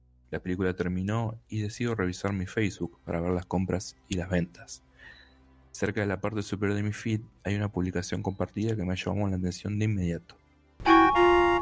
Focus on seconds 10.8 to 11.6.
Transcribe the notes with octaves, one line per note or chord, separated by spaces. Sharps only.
E4 F#4 G5 G#5 C#6
F4 F5 A#5